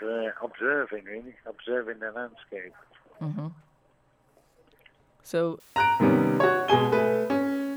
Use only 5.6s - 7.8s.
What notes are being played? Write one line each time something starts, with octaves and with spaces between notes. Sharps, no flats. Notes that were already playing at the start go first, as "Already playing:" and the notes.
A#5 F#6 D7
C3 D#3 G3 B3 C#4
F#4 C#5
B2 G#3 G#4 G#5 G7
A3 B4
C#4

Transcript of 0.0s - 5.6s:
uh, observing, really, observing the landscape. mm-hmm. So